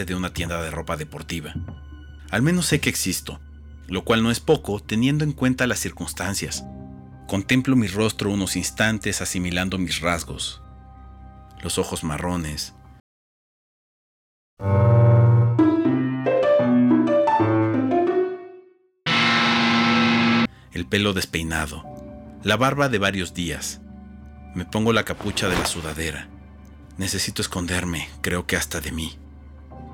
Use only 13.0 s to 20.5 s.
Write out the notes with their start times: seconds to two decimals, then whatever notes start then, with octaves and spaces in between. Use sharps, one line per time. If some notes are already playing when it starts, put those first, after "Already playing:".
14.61 G2 A#2
15.59 E4
15.85 C3
16.26 C5
16.43 D5
16.59 B2
16.90 E4
17.07 D5
17.27 A5
17.40 A2
17.74 C4
17.91 F4
18.07 F#4
19.07 A#2 E3